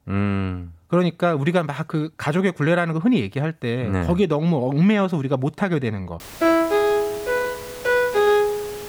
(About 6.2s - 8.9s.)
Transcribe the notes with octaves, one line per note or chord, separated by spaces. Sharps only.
E4
G#4
B4
B4
G#4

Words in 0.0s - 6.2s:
음. 그러니까 우리가 막 그 가족의 굴레라는 거 흔히 얘기할 때 네. 거기에 너무 얽매여서 우리가 못하게 되는 거.